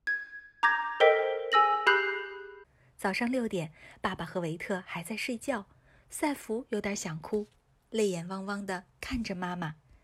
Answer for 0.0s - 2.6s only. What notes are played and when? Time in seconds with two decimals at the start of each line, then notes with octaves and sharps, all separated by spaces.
0.07 G#6
0.63 A#5 D6 G6 G#6 A#6
1.00 A4 A#4 C5 D#5 G5 B6
1.52 G#4 G#5 E6 A#6 F#7
1.87 G4 G#4 B5 F#6 G6 C7